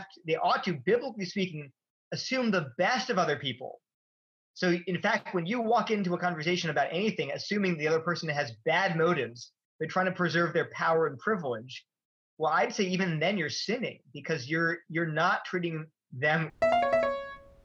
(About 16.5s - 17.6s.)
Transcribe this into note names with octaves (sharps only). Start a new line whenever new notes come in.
E5
F5
C#5
E5
C#5